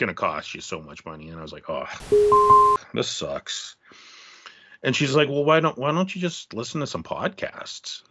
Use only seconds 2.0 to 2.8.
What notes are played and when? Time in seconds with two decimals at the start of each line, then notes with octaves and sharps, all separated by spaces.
2.12 G#4
2.32 C6
2.50 C6